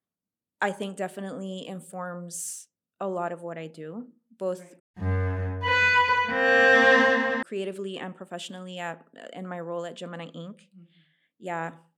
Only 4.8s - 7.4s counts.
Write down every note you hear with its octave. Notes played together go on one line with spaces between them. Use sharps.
F#2
B4
A#3 C4